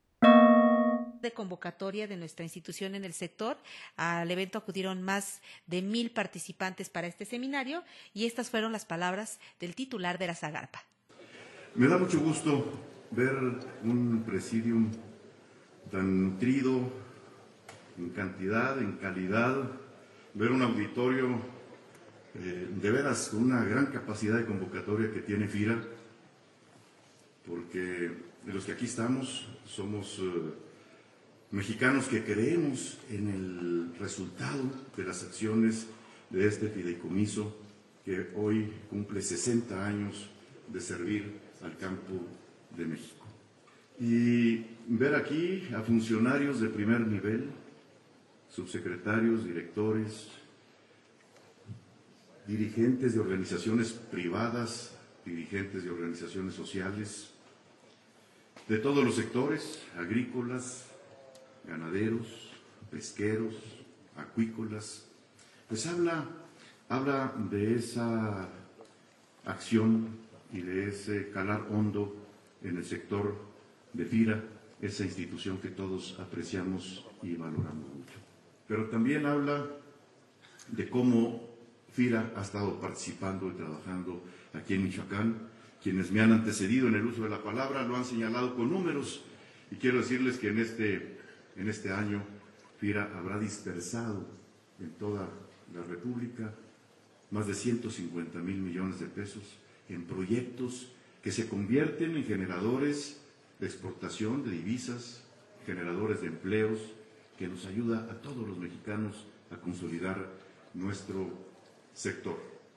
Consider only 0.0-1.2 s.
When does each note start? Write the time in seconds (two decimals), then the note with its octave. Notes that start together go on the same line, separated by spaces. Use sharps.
0.22 A#3 B3 D#5 C#6